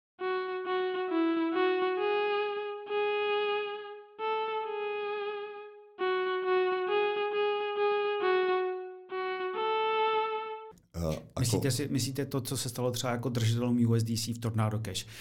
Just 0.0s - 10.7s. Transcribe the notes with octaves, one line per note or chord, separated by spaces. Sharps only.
F#4
F#4
E4
F#4
G#4
G#4
A4
G#4
F#4
F#4
G#4
G#4
G#4
F#4
F#4
A4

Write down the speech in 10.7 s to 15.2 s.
Uh, myslíte, si, myslíte to, co se stalo třeba jako držitelům USDC v Tornado Cash,